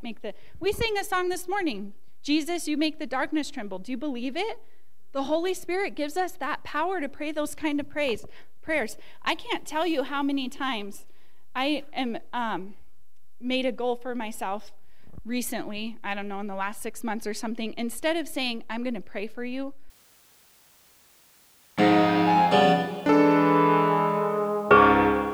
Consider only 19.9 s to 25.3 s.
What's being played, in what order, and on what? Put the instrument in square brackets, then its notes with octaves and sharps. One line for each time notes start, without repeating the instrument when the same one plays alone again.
[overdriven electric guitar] F2 [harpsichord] G#2 [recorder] D#4
[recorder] G#5
[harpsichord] C#3 G3 B3 [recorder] D5
[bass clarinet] E3 [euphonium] G#3 [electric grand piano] D4 A4
[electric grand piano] C#2 [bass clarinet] G#2 [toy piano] G#4 B4 C#6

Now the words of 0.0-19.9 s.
Make the. We sang a song this morning Jesus, you make the darkness tremble. Do you believe it? The Holy Spirit gives us that power to pray those kind of praise, prayers. I can't tell you how many times I am. Um, made a goal for myself recently, I don't know, in the last six months or something, instead of saying, I'm going to pray for you,